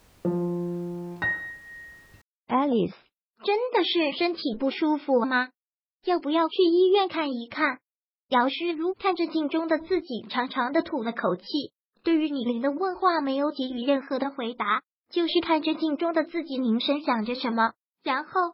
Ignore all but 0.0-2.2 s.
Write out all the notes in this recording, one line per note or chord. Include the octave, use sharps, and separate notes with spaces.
F3
A#6